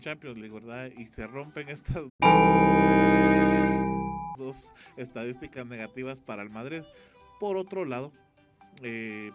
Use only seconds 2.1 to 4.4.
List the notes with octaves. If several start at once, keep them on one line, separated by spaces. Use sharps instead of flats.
C2 E3 F#3 D#4 G#5 B5 D7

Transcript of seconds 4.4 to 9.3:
dos estadísticas negativas para el Madrid. Por otro lado, eh,